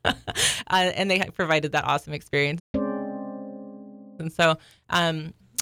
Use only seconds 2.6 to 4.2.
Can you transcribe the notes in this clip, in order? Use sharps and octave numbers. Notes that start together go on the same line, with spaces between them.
G#3 C4 C#4 C5 D5